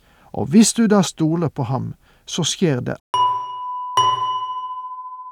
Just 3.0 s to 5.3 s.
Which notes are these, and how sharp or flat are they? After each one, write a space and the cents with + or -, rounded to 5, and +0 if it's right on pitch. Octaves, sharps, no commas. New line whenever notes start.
B5 +15
B5 +40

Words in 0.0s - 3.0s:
Og hvis du da stoler på ham, så skjer det